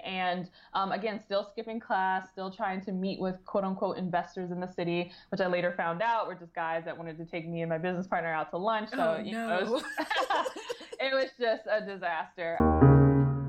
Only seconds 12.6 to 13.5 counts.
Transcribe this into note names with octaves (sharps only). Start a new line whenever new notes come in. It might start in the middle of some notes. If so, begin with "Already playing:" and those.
Already playing: D#2
C#3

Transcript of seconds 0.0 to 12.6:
And um, again, still skipping class, still trying to meet with quote unquote investors in the city, which I later found out were just guys that wanted to take me and my business partner out to lunch. So, oh, you no. know, it was, just a disaster.